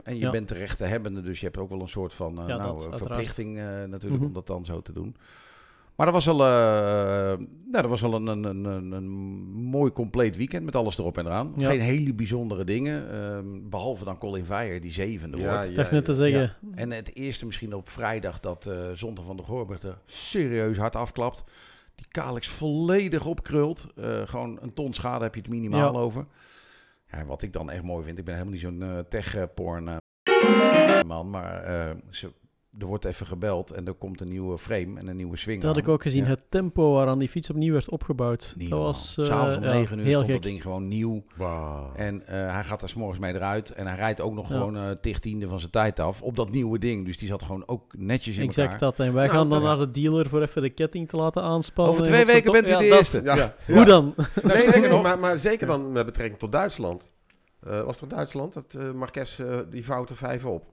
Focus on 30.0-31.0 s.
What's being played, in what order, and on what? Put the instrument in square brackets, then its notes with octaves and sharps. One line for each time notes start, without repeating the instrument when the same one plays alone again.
[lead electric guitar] F#4 [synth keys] G4 G#5 [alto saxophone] A#4
[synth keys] G#3 A3 F#4 [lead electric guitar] B3 C5
[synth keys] C#4 D#5
[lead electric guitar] E2 F3 [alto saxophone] D#4
[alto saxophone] G3 [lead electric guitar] E4 F5